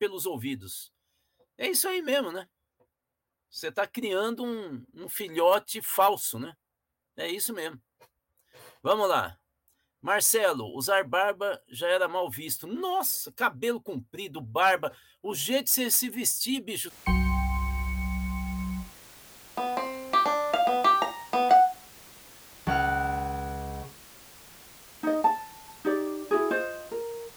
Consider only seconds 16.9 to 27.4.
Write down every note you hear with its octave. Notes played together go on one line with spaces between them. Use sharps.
G1 C2 F#3 G5 C6 C#7
B3
C4
G4
D4
F5
B3
G4
A#5
B3
F#5
C#2 F#5 F6
D#4 D#5
A5
D#4 G4 D5
E4 F#4 G#4
F4 C5 D#5
A#4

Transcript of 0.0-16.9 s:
pelos ouvidos. É isso aí mesmo, né? Você está criando um, um filhote falso, né? É isso mesmo. Vamos lá. Marcelo, usar barba já era mal visto. Nossa, cabelo comprido, barba, o jeito de você se vestir, bicho.